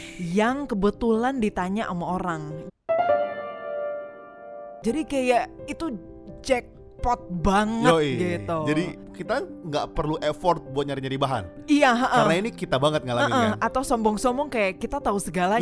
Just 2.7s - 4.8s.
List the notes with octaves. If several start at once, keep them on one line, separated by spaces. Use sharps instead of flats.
E5
F5
D5